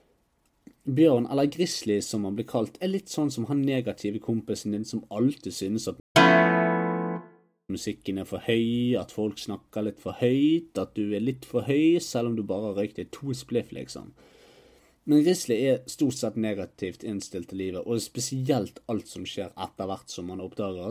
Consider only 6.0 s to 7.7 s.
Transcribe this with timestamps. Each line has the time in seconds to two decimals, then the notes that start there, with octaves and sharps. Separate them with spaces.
6.16 F3 A3 B3 C#4 E4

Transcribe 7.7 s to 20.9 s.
musikken er for høy, at folk snakker litt for høyt, at du er litt for høy selv om du bare har røykt deg to spliff, liksom. Men Grizzly er stort sett negativt innstilt til livet, og spesielt alt som skjer etter hvert som han oppdager